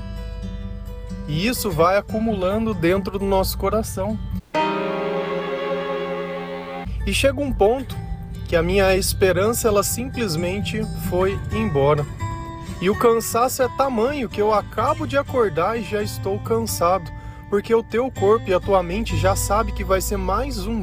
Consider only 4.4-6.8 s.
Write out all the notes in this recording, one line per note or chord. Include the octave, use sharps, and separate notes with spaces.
F2 E3 F3 G3 D#4 G#4 C#5